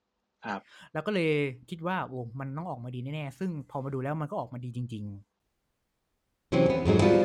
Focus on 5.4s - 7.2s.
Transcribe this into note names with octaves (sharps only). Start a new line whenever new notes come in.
C3 E3 F#3 C4 C#4
E2 B3
F2 G#2 F#3 G#3
F3 G3 B3 F4 F#4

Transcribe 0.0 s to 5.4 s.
ครับแล้วก็เลยคิดว่าโอ้มันต้องออกมาดีแน่ๆซึ่งพอมาดูแล้วมันก็ออกมาดีจริง